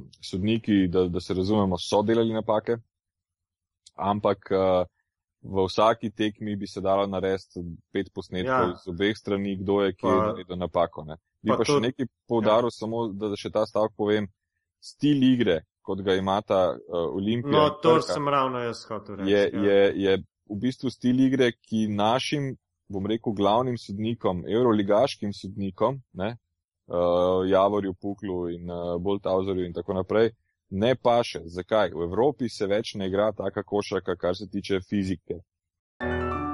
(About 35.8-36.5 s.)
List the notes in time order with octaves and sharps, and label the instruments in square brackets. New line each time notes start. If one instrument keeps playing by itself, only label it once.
[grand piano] E2 B2 A6
F#6
E6
D3 D6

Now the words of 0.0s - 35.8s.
sodniki, da, da se razumemo, so delali napake, ampak uh, v vsaki tekmi bi se dalo narediti pet posnetkov Ja. z obeh strani, kdo je kje naredil napako. Ne. Bi pa pa, še tudi- nekaj poudaril, ja. samo da še ta stavek povem. Stil igre, kot ga imata uh, Olimpija. No, to Krka, sem ravno jaz hotel reči. je, ja. je, je v bistvu stil igre, ki našim, bom rekel, glavnim sodnikom, evroligaškim sodnikom, ne, uh, Javorju, Puklu in uh, Boltauzerju in tako naprej, ne paše. Zakaj? V Evropi se več ne igra taka košarka, kar se tiče fizike.